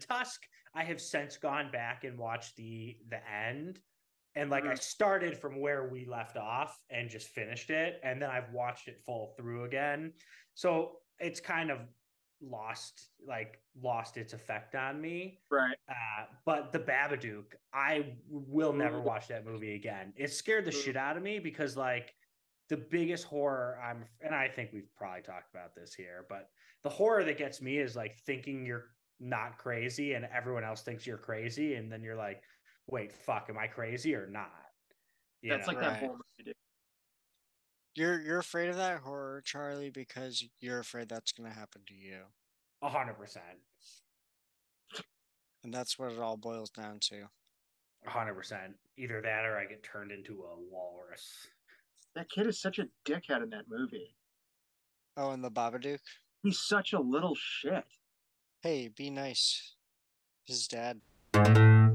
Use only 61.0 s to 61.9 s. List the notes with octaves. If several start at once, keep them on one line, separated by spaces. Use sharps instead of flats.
G#2
A2
A2